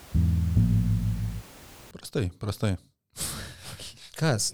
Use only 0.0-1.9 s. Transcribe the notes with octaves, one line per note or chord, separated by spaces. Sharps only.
E2 G#2
G#1 A2 F3 A#3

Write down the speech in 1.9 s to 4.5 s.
Prastai, prastai. Kas?